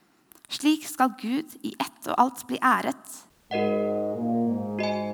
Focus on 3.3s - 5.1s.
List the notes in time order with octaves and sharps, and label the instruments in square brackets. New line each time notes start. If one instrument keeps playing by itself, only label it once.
[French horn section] G#2 G#3 [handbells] F#4 A#4 D#5 F#5
[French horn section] A#2 A#3
G#2
[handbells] F#4 D#5 G#5